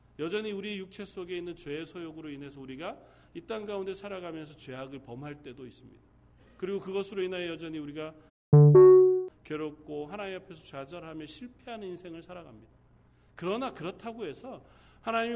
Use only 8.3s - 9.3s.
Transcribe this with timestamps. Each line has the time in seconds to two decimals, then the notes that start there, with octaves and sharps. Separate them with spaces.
8.53 D3
8.74 F#4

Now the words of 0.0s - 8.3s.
여전히 우리의 육체 속에 있는 죄의 소욕으로 인해서 우리가 이땅 가운데 살아가면서 죄악을 범할 때도 있습니다. 그리고 그것으로 인하여 여전히 우리가